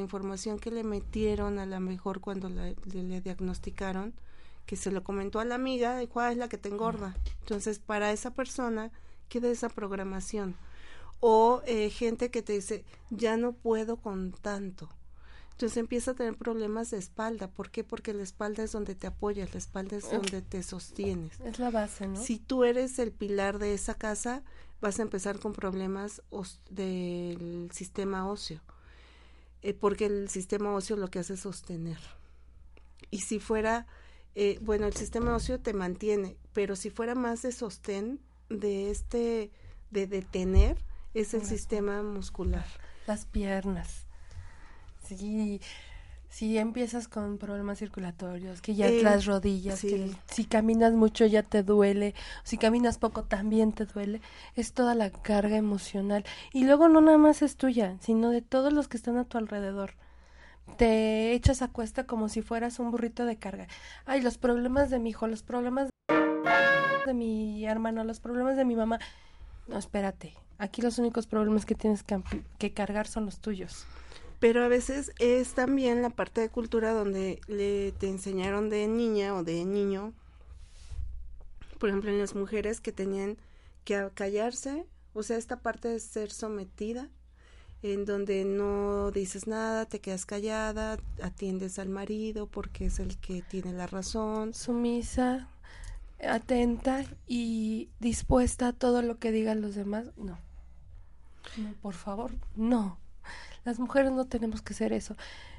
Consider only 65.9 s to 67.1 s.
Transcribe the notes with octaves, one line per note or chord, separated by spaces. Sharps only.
D#4 A#4 D5
C#5 F5 A5